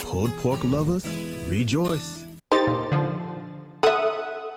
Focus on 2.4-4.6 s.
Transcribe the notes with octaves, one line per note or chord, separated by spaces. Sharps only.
D#4 G4 C5 A6
A#2
D3 F3
A4 E5 F#5 D#6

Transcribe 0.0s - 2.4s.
pulled pork lovers, rejoice.